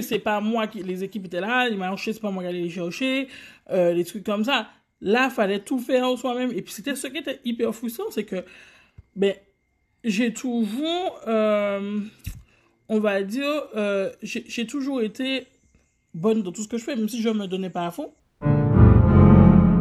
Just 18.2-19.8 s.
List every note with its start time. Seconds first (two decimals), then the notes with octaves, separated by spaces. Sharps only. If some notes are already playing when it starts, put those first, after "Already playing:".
18.42 G#1 A#2 D3
18.71 B1 F2 A2 E3 G3
19.05 F#1 F3 G#3 A3